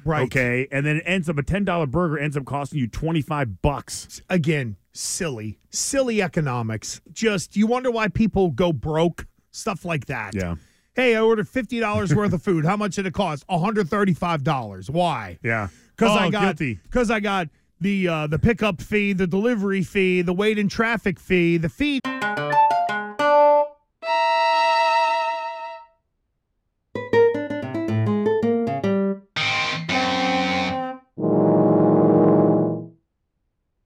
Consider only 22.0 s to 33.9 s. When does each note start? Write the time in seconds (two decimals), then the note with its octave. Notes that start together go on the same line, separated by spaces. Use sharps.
22.05 C4
22.22 G#3
22.37 D3
22.52 A5
22.71 F5
22.89 G#3
23.19 D4
24.04 E5 A#5
26.95 B4
27.13 A#4
27.34 D4
27.50 D4
27.62 C3
27.74 E4
27.88 A2
28.06 G#3
28.26 A4
28.42 A#3
28.67 C#3
28.84 G3
29.37 D#3 C4
29.89 F#2 C4
31.20 A#2 D#3 E3 F#3 G#3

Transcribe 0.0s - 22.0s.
Right. Okay, and then it ends up a ten dollar burger ends up costing you twenty five bucks. Again, silly, silly economics. Just you wonder why people go broke. Stuff like that. Yeah. Hey, I ordered fifty dollars worth of food. How much did it cost? One hundred thirty-five dollars. Why? Yeah. Because Oh, I got because I got the uh, the pickup fee, the delivery fee, the wait in traffic fee, the fee